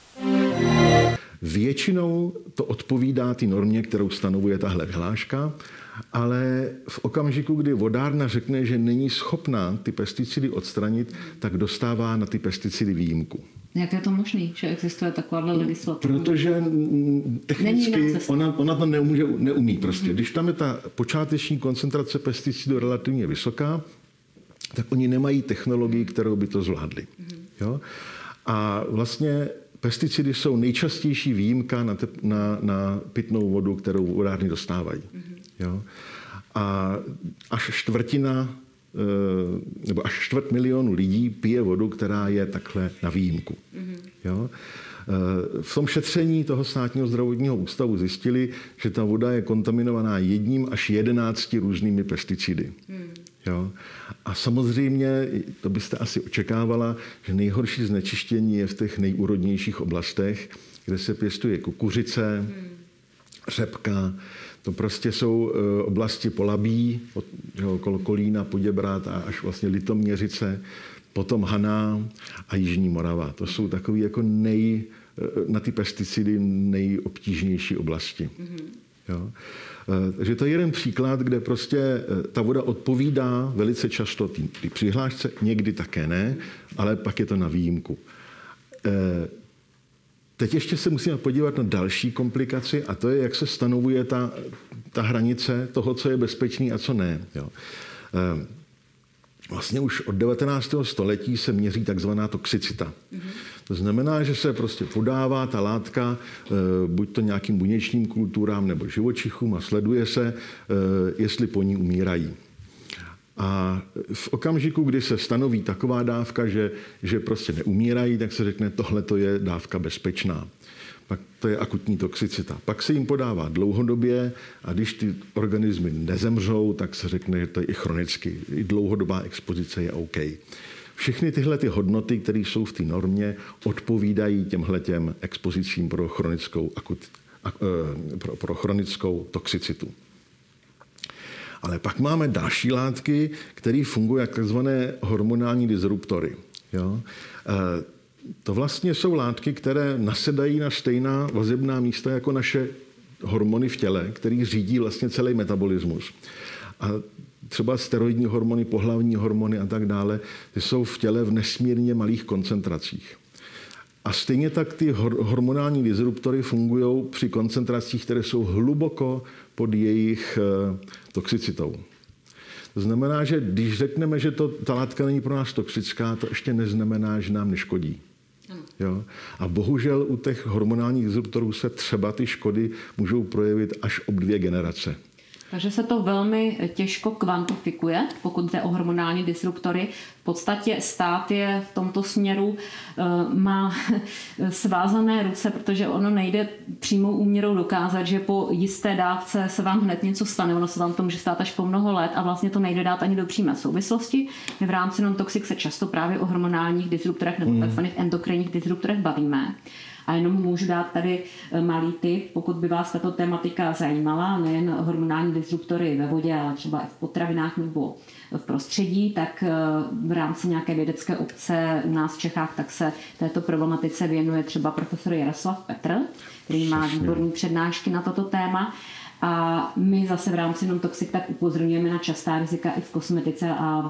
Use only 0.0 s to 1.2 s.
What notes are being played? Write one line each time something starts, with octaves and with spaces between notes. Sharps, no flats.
G3 C4
D#2 A#2 F4 B6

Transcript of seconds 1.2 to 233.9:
Většinou to odpovídá té normě, kterou stanovuje tahle vyhláška ale v okamžiku, kdy vodárna řekne, že není schopná ty pesticidy odstranit, tak dostává na ty pesticidy výjimku. Jak je to možné, že existuje taková legislativa? Protože technicky ona, ona to neumí, neumí prostě. Když tam je ta počáteční koncentrace pesticidů relativně vysoká, tak oni nemají technologii, kterou by to zvládli. Jo? A vlastně pesticidy jsou nejčastější výjimka na, te, na, na pitnou vodu, kterou vodárny dostávají. Jo? A až čtvrtina eh, nebo až čtvrt milionu lidí pije vodu, která je takhle na výjimku. Jo? Eh, v tom šetření toho státního zdravotního ústavu zjistili, že ta voda je kontaminovaná jedním až jedenácti různými pesticidy. Jo? A samozřejmě, to byste asi očekávala, že nejhorší znečištění je v těch nejúrodnějších oblastech, kde se pěstuje kukuřice, hmm. řepka. To prostě jsou e, oblasti polabí, okolo Kolína, Poděbrat a až vlastně Litoměřice, potom Haná a Jižní Morava. To jsou takové jako nej, e, na ty pesticidy nejobtížnější oblasti. Hmm. Jo? Eh, takže to je jeden příklad, kde prostě ta voda odpovídá velice často ty přihlášce, někdy také ne, ale pak je to na výjimku. Teď ještě se musíme podívat na další komplikaci a to je, jak se stanovuje ta, ta hranice toho, co je bezpečný a co ne. Jo. Vlastně už od 19. století se měří takzvaná toxicita. Mm-hmm. To znamená, že se prostě podává ta látka eh, buď to nějakým buněčním kulturám nebo živočichům a sleduje se, eh, jestli po ní umírají. A v okamžiku, kdy se stanoví taková dávka, že, že prostě neumírají, tak se řekne, tohle to je dávka bezpečná. Pak to je akutní toxicita. Pak se jim podává dlouhodobě a když ty organismy nezemřou, tak se řekne, že to je i chronicky. I dlouhodobá expozice je OK. Všechny tyhle ty hodnoty, které jsou v té normě, odpovídají těmhle těm expozicím pro chronickou, akut, eh, pro, pro chronickou toxicitu. Ale pak máme další látky, které fungují jako tzv. hormonální disruptory. Jo? Eh, to vlastně jsou látky, které nasedají na stejná vazebná místa jako naše hormony v těle, který řídí vlastně celý metabolismus. A třeba steroidní hormony, pohlavní hormony a tak dále, ty jsou v těle v nesmírně malých koncentracích. A stejně tak ty hormonální disruptory fungují při koncentracích, které jsou hluboko pod jejich eh, toxicitou. To znamená, že když řekneme, že to, ta látka není pro nás toxická, to ještě neznamená, že nám neškodí. Jo? A bohužel u těch hormonálních disruptorů se třeba ty škody můžou projevit až ob dvě generace. Takže se to velmi těžko kvantifikuje, pokud jde o hormonální disruptory. V podstatě stát je v tomto směru, eh, má svázané ruce, protože ono nejde přímou úměrou dokázat, že po jisté dávce se vám hned něco stane. Ono se vám to může stát až po mnoho let a vlastně to nejde dát ani do přímé souvislosti. My v rámci non-toxic se často právě o hormonálních disruptorech nebo hmm. takzvaných endokrinních disruptorech bavíme. A jenom můžu dát tady eh, malý tip, pokud by vás tato tematika zajímala, nejen hormonální disruptory ve vodě, ale třeba i v potravinách nebo v prostředí, tak eh, v rámci nějaké vědecké obce u nás v Čechách tak se této problematice věnuje třeba profesor Jaroslav Petr, který má výborné přednášky na toto téma. A my zase v rámci non-toxic tak upozorňujeme na častá rizika i v kosmetice a